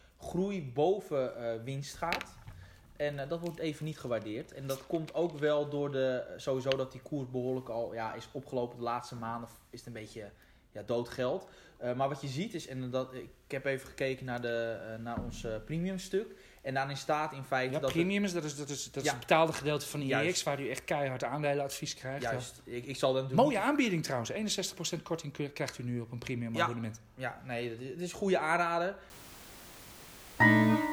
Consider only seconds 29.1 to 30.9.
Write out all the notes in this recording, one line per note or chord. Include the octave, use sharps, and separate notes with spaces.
A#2 A3 D4 D#4 A#5 B5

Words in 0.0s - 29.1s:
groei boven uh, winst gaat. En uh, dat wordt even niet gewaardeerd. En dat komt ook wel door de, sowieso dat die koers behoorlijk al ja, is opgelopen. De laatste maanden is het een beetje ja, doodgeld. Uh, maar wat je ziet is, en dat, ik heb even gekeken naar, de, uh, naar ons uh, premium stuk. En daarin staat in feite ja, dat... premium is, dat is, dat is, dat is het betaalde gedeelte van IEX, waar u echt keihard aandelenadvies krijgt. Juist, ik, ik zal dat Mooie aanbieding trouwens, 61% korting krijgt u nu op een premium ja. abonnement. Ja, nee, het is een goede aanrader.